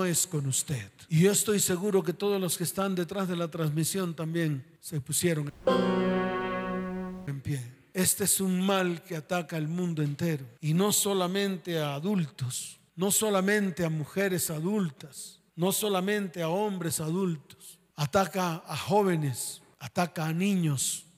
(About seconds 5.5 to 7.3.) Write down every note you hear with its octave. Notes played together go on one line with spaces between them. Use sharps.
B2 F#3 G3 A#4 C5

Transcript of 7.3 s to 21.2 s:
en pie. este es un mal que ataca al mundo entero y no solamente a adultos, no solamente a mujeres adultas, no solamente a hombres adultos, ataca a jóvenes, ataca a niños.